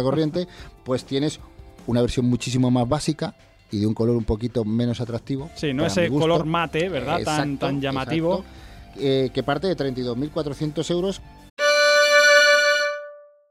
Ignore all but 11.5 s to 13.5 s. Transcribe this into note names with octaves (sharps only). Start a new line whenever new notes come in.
D5 F#6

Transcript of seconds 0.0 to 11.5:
corriente, pues tienes una versión muchísimo más básica y de un color un poquito menos atractivo. Sí, no ese color mate, ¿verdad? tan, Exacto, tan llamativo. Eh, que parte de 32.400 euros,